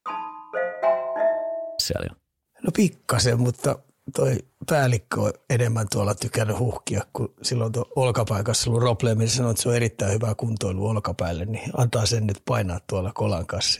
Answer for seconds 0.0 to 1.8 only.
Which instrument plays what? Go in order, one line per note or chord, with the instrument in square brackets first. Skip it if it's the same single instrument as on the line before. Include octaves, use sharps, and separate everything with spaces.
[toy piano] D#4 A5 B5 C6 D#6
A4 C5 D#5 F5
F#4 E5 G5 G#5 A#5 C6
D#4 E4 D#5 E5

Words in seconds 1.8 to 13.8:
siellä jo? No pikkasen, mutta toi päällikkö on enemmän tuolla tykännyt huhkia, kun silloin tuo olkapaikassa ollut Roble, missä sanoi, että se on erittäin hyvä kuntoilu olkapäälle, niin antaa sen nyt painaa tuolla kolan kanssa